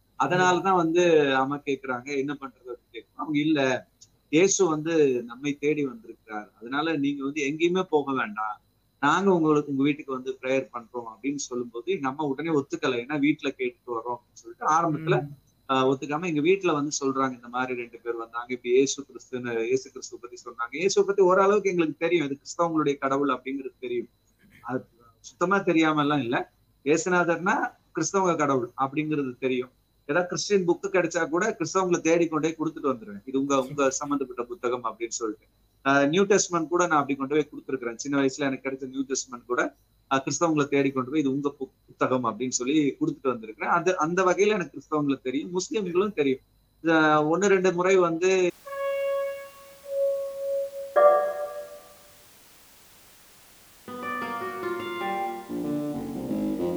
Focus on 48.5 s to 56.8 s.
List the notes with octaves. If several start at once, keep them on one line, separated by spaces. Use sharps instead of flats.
C#5
C#5
B4 D5 E5 F#5 D6
B3
D5
A#3
F#4
F4
F5
G3
A#1
D3
F#1
C2
G#1
F2